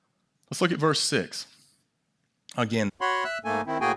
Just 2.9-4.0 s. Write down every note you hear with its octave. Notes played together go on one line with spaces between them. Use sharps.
F#4 C#5 F#5 B5 C6
E5 E6 F#6
G#2 A3 A#3 A4 G#5
D#3 C4 E4
A2 A#3 F#4 G#4 G5 G#5